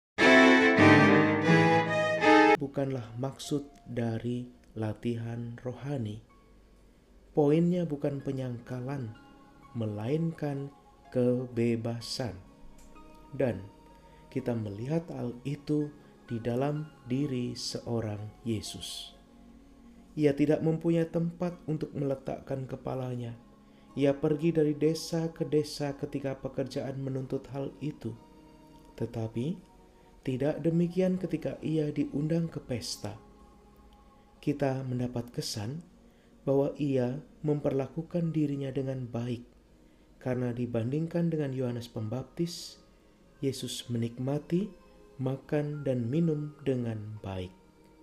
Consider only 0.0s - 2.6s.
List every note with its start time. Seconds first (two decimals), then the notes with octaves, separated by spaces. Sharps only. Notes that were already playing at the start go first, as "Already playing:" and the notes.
0.18 C4 E4 F#4 A4
0.76 G#2 D3 A3 A#3 D#4 G4
1.05 D3 D#3
1.44 A2 E3 G#4 B4
1.87 D#5
2.19 D#4 G#4 A4